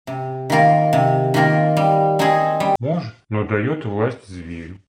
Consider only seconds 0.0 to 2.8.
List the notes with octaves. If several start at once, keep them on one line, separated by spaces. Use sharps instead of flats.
C3
D#3 A#3 F4 A#4
C3
D#3 A#3 F4 A#4
G3
C4 D#4 G#4
G3